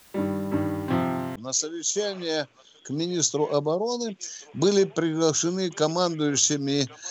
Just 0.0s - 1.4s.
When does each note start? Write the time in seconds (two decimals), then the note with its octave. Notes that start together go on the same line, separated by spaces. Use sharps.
0.14 G2 D#3 G3
0.52 G2 D#3 G3
0.88 C3 F3 C4